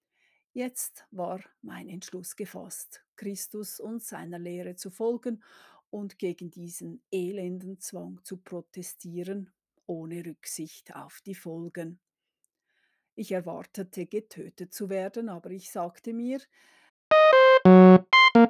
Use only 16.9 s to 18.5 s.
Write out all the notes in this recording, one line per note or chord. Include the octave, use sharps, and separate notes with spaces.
D#5
C5
F#3
C6
A#3